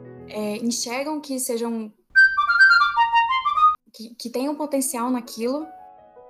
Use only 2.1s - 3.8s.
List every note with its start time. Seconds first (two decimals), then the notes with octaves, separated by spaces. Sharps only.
2.16 G6
2.38 D6
2.49 F6
2.59 G6
2.69 F6
2.80 D6
2.97 A#5
3.13 A#5
3.29 C6
3.45 D6
3.56 D#6